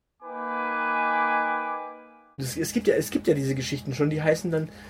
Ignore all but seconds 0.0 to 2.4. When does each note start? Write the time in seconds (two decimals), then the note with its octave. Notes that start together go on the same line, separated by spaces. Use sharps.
0.23 A#3 D#4 B4 G5 G#5 D6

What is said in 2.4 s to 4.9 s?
Das, es, gibt ja, es gibt ja diese Geschichten schon, die heißen dann